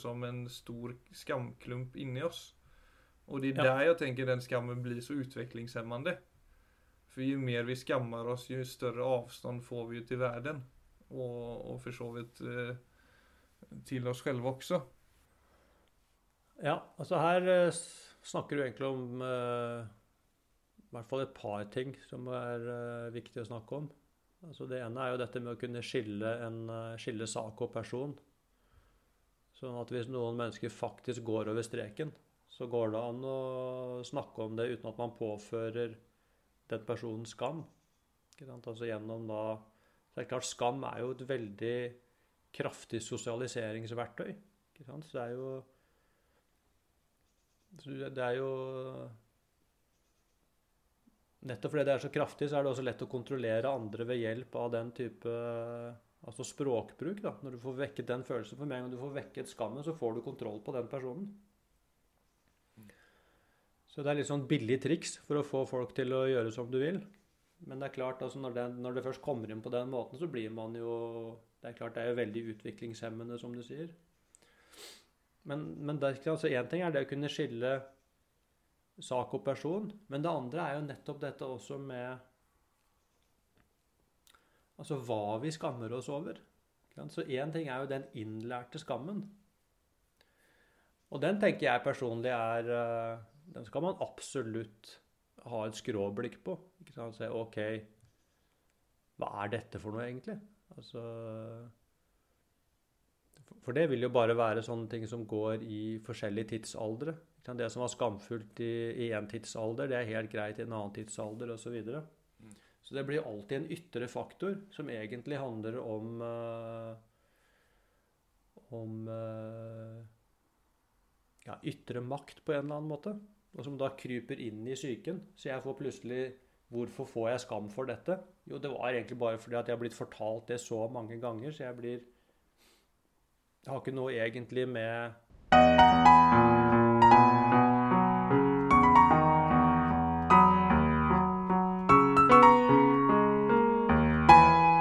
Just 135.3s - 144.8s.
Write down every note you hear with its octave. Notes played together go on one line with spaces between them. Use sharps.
E2 D#5 F#5
F#5 A#5
E2
G#5 B5
A#2
A#2
A#5
B2 G#5 B5
B2
F#3
C#3
E2 C#6
B5
A#5 C#6
D#3
E2
E2
F#3 B5 D#6
D#2
F#3
F#3
C#3 C#6 E6
E6
B3 C#6 E6
A#5 C#6
C#3
G#3
A#3
D#2
E3 G#5 B5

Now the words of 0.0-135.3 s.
som en stor skamklump inne i oss. Och det är ja. där jag tänker den skammen blir så utvecklingshämmande. För ju mer vi skammar oss, ju större avstånd får vi ju till världen. Och, och för så vidt eh, til oss själva också. Ja, altså her eh, snakker du egentlig om eh, i hvert fall et par ting som er eh, viktig å snakke om. Altså det ene er jo dette med å kunne skille, en, eh, skille sak og person. Sånn at hvis noen mennesker faktisk går over streken, så går det an å snakke om det uten at man påfører den personen skam. Altså gjennom da det er klart, skam er jo et veldig kraftig sosialiseringsverktøy. Så det er jo Det er jo Nettopp fordi det er så kraftig, så er det også lett å kontrollere andre ved hjelp av den type altså språkbruk. da, Når du får vekket den følelsen. For med en gang du får vekket skammen, så får du kontroll på den personen. Så det er litt sånn billig triks for å få folk til å gjøre som du vil. Men det er klart, altså når, det, når det først kommer inn på den måten, så blir man jo Det er klart det er jo veldig utviklingshemmende, som du sier. Men, men det, altså én ting er det å kunne skille sak og person. Men det andre er jo nettopp dette også med Altså hva vi skammer oss over. Så én ting er jo den innlærte skammen. Og den tenker jeg personlig er eh, den skal man absolutt ha et skråblikk på. Ikke sant? Se OK, hva er dette for noe, egentlig? Altså For det vil jo bare være sånne ting som går i forskjellige tidsaldre. Det som var skamfullt i én tidsalder, det er helt greit i en annen tidsalder osv. Så, videre. så det blir alltid en ytre faktor som egentlig handler om uh, om uh, ja, ytre makt på en eller annen måte og som da kryper inn i psyken. Så jeg får plutselig Hvorfor får jeg skam for dette? Jo, det var egentlig bare fordi at jeg har blitt fortalt det så mange ganger, så jeg blir Jeg har ikke noe egentlig med